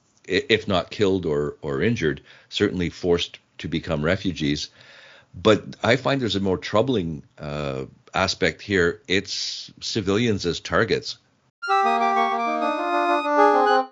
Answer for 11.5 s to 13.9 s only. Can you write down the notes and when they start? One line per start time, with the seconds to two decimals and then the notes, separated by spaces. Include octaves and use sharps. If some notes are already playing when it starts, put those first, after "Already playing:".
11.63 F6
11.69 G4 E6
11.84 A#3 D#6
12.00 G4 D6
12.16 A#3 C#6
12.31 A#3
12.38 D6
12.47 D#4
12.61 D4 D#6
12.78 F4
12.92 D4
13.08 D4
13.23 D4
13.38 G#4
13.54 C4
13.66 C4 F#6